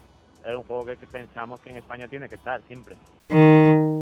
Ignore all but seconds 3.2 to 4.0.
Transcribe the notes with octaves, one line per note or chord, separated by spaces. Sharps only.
D#3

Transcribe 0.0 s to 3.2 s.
es un juego que pensamos que en España tiene que estar siempre.